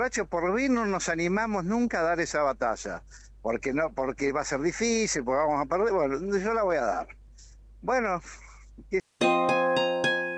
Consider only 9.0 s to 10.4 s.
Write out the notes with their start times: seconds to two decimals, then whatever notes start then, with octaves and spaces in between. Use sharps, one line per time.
9.21 F3 C4 D#5
9.49 G#5
9.76 A#5
10.04 G#5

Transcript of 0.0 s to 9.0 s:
H o por B, no nos animamos nunca a dar esa batalla. Porque no, porque va a ser difícil, porque vamos a perder. Bueno, yo la voy a dar. Bueno, qué